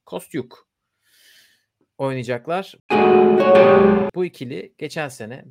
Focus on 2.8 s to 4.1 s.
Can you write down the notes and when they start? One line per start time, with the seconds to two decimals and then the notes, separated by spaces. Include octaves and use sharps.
2.90 G#3 A3 F#4 G#4 G#5
3.38 F#4 C#5
3.55 B1 G#3 G4 G#4 C#5 A5